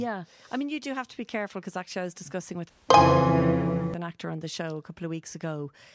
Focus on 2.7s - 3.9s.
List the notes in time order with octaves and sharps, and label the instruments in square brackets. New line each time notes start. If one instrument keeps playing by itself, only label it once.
[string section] F2 C#3 E3 [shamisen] C5 G#5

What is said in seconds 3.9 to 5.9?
an actor on the show a couple of weeks ago.